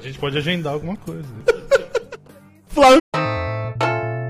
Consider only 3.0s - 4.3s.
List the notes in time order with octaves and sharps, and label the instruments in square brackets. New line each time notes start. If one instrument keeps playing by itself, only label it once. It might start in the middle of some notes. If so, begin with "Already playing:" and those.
[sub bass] D#3 [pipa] A3 C4 D#4
[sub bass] A2
F2
A2
A#2
A#2
[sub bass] B2 [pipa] A3 C#4 F4 A4
[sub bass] A#2
A#2
B2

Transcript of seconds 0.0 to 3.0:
gente pode agendar alguma coisa. Flávio